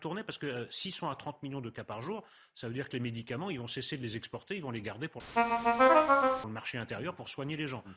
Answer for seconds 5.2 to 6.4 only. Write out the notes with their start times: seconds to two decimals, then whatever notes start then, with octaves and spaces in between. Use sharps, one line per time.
5.37 A#3
5.51 A#3
5.65 A#3
5.80 C4
5.89 E4
5.94 D#4
6.09 C#4
6.22 C4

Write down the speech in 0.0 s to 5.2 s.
tourner parce que euh, s'ils sont à 30 millions de cas par jour, ça veut dire que les médicaments, ils vont cesser de les exporter, ils vont les garder pour